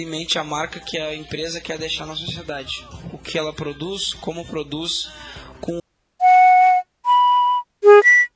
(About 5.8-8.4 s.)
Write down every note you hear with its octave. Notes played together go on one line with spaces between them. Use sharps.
F#5
B5
G#4
B6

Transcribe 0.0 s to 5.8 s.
em mente a marca que a empresa quer deixar na sociedade. O que ela produz, como produz, com